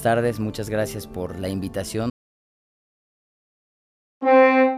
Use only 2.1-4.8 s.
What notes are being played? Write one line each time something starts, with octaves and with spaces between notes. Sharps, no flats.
C4